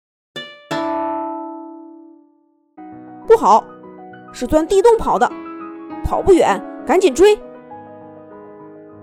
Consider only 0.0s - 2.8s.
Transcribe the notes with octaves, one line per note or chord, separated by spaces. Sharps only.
D5
D4 E4